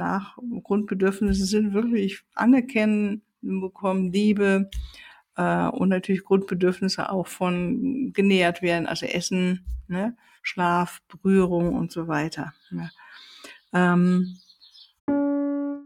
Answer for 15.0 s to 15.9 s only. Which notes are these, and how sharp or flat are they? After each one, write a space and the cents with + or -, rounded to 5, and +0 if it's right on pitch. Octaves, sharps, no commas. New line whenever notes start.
C#4 +45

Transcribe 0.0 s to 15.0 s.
Nach Grundbedürfnisse sind wirklich anerkennen, bekommen Liebe, äh, und natürlich Grundbedürfnisse auch von genährt werden, also Essen, ne, Schlaf, Berührung und so weiter. Ja. Ähm,